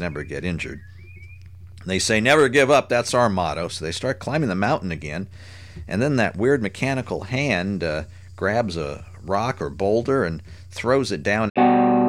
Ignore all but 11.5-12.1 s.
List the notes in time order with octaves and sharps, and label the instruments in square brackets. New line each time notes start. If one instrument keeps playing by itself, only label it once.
[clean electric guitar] B2 G3 F#5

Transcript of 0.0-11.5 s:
never get injured. They say, never give up, that's our motto. So they start climbing the mountain again. And then that weird mechanical hand uh, grabs a rock or boulder and throws it down